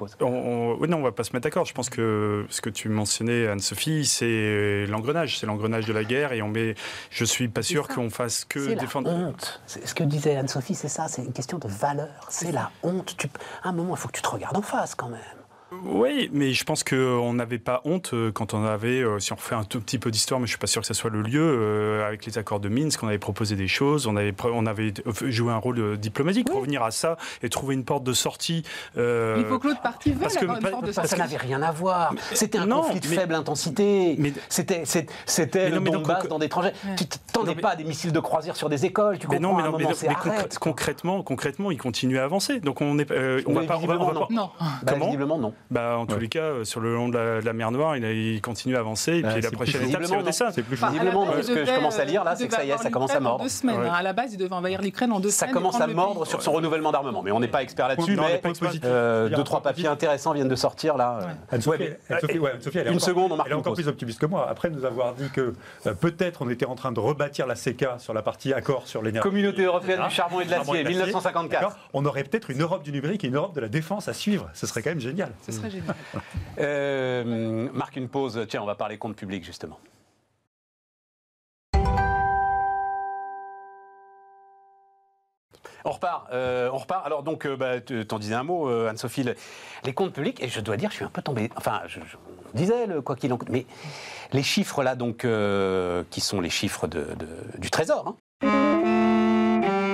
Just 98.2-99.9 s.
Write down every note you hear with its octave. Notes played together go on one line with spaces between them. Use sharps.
G#3 C#4
C#4
D4
E4
A3 F4
G3 G4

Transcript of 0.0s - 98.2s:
pause. On, on- oui, non, on va pas se mettre d'accord. Je pense que ce que tu mentionnais, Anne-Sophie, c'est l'engrenage. C'est l'engrenage de la guerre et on met. Je suis pas sûr qu'on fasse que C'est la défendre. honte. C'est ce que disait Anne-Sophie, c'est ça, c'est une question de valeur. C'est la honte. Tu... À un moment, il faut que tu te regardes en face quand même. Oui, mais je pense qu'on n'avait pas honte euh, quand on avait, euh, si on refait un tout petit peu d'histoire, mais je suis pas sûr que ce soit le lieu, euh, avec les accords de Minsk, on avait proposé des choses, on avait, on avait euh, joué un rôle euh, diplomatique, revenir à ça et trouver une porte de sortie. euh, Il faut que l'autre partie veuille parce que- avoir une porte de Ça, sortie. ça n'avait rien à voir. C'était un non, conflit de mais- faible intensité. mais- C'était le non, donc, Donbass on- dans des tranchées. Tu t'attendais pas à des missiles de croisière sur des écoles. Tu mais comprends non, mais non, moment, arrête, concrètement, concrètement, il continue à avancer. Donc on est, euh, on va pas, on va, on va visiblement, pas- Non. Bah, Comment? Visiblement non. Bah, en tous Ouais. les cas, euh, sur le long de la, de la mer Noire, il, a- il continue à avancer. Et Ah, puis la c'est prochaine plus étape, c'est Odessa. C'est plus la Visiblement, ce que je commence à lire, là, il c'est que ça y est, ça commence à mordre. deux semaines. Ouais. hein. À la base, il devait envahir l'Ukraine en deux Ça semaines. et commence à mordre pays. sur son renouvellement d'armement, mais on n'est pas expert là-dessus. Mais euh, deux trois papiers intéressants viennent de sortir là. Une encore- seconde, on marque Elle est encore plus optimiste que moi. Après nous avoir dit que euh, peut-être on était en train de rebâtir la CK sur la partie accord sur l'énergie. Communauté européenne Ah, du charbon et de l'acier, et de l'acier. 1954. D'accord On aurait peut-être une Europe du numérique et une Europe de la défense à suivre. Ce serait quand même génial. Ce serait génial. Euh, marque une pause. Tiens, on va parler compte public justement. On repart, euh, on repart. Alors donc, euh, bah, tu t'en disais un mot, euh, Anne-Sophie, le- les comptes publics, et je dois dire, je suis un peu tombé. Enfin, je, je- on disait le quoi qu'il en coûte, mais les chiffres là, donc, qui sont les chiffres de, de- du Trésor.